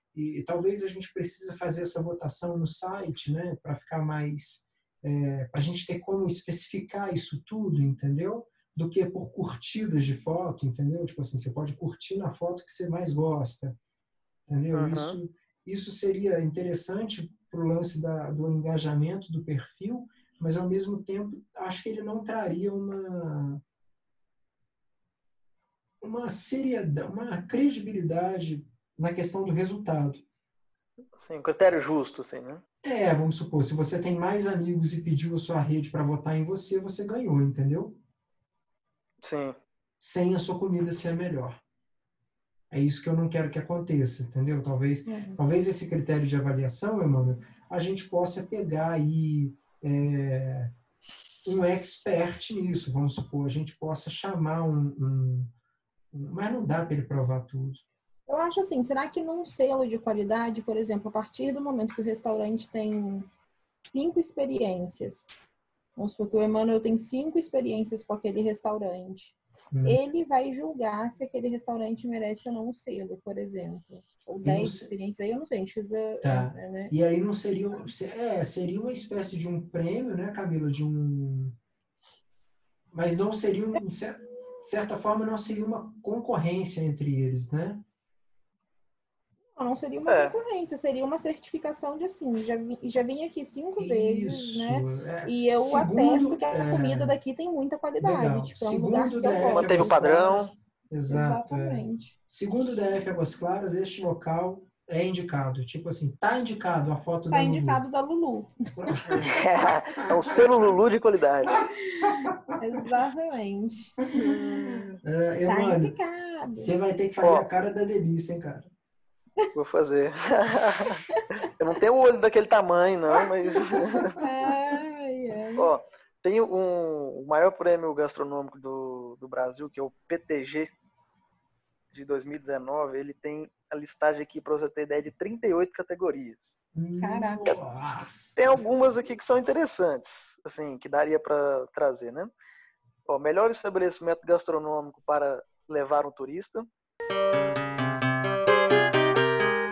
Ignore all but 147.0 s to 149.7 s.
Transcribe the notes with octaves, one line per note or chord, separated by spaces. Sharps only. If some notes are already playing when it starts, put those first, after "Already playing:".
Already playing: A#4
G3
C#3
C#3
C3
C3
G3
G3 G#4 C5
C3 F4 G#4
C3 D#4 G4
C3 G4 A#4
G#3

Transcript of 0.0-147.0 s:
e, talvez a gente precisa fazer essa votação no site, né? Para ficar mais... É, para a gente ter como especificar isso tudo, entendeu? do que por curtidas de foto, entendeu? Tipo assim, você pode curtir na foto que você mais gosta, entendeu? Uhum. Isso, isso seria interessante para o lance da, do engajamento do perfil, mas ao mesmo tempo acho que ele não traria uma uma seriedade, uma credibilidade na questão do resultado. Um critério justo, assim, né? É, vamos supor, se você tem mais amigos e pediu a sua rede para votar em você, você ganhou, entendeu? Sim. sem a sua comida ser a melhor. É isso que eu não quero que aconteça, entendeu? Talvez, Uhum. talvez esse critério de avaliação, Emmanuel, a gente possa pegar aí é, um expert nisso, vamos supor, a gente possa chamar um, um- um- mas não dá para ele provar tudo. Eu acho assim, será que num selo de qualidade, por exemplo, a partir do momento que o restaurante tem cinco experiências, vamos supor que o Emmanuel tem cinco experiências com aquele restaurante, Hum. ele vai julgar se aquele restaurante merece ou não um selo, por exemplo. Ou não dez sei. experiências, aí eu não sei, a gente precisa... Tá. é, né? E aí não seria, se- é, seria uma espécie de um prêmio, né, Camila, de um, mas não seria, um, de cer- certa forma, não seria uma concorrência entre eles, né? Não, não seria uma É. concorrência, seria uma certificação de assim, já, vi, já vim aqui cinco vezes, Isso, né? é. E eu Segundo, atesto que a é, comida daqui tem muita qualidade. Legal. Tipo, é um Segundo lugar que o eu. Manteve o padrão. Exato. é. Exatamente. Segundo o DF Águas Claras, este local é indicado. Tipo assim, tá indicado a foto Tá da Lulu. indicado da Lulu. é um selo Lulu de qualidade. Exatamente. É, Tá Emmanuel, indicado. você vai ter que fazer Ó. a cara da delícia, hein, cara? Vou fazer. Eu não tenho o olho daquele tamanho, não, mas. Ai, ai. Ó, tem um, o maior prêmio gastronômico do, do Brasil, que é o PTG de 2019. Ele tem a listagem aqui, para você ter ideia, de 38 categorias. Caraca. Nossa. Tem algumas aqui que são interessantes, assim, que daria para trazer, né? Ó, melhor estabelecimento gastronômico para levar um turista,